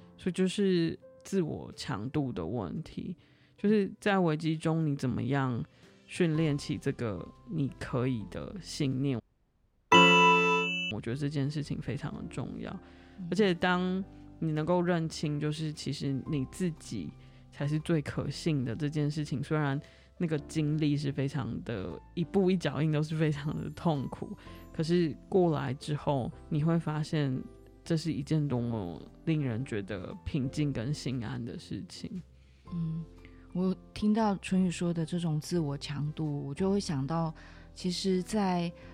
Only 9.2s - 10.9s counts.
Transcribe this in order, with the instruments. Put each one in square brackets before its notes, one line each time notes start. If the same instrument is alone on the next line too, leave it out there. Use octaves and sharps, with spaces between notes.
[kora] F3 C#4 [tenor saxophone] A4 [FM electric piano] B5 [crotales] E7 F#7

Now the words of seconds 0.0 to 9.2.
所以就是。自我强度的问题，就是在危机中，你怎么样训练起这个你可以的信念？